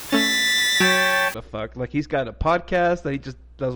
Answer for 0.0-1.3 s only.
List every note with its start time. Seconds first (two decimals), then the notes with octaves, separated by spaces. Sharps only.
0.12 A3 C#4 A6 B6
0.80 F#3 C#5 G5 A5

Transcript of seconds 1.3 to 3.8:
a fuck. Like he's got a podcast that he just does